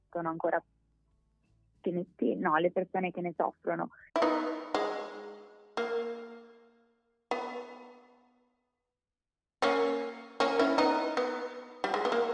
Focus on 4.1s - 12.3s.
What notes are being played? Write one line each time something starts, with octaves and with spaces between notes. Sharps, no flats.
E4
B3 D#4
G#3
A#3
B3
A#3 C#4
A#3 C#4
C#4 E4
B3 D#4
B3
G3
G#3
B3
A#3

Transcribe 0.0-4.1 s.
sono ancora che ne, no, alle persone che ne soffrono,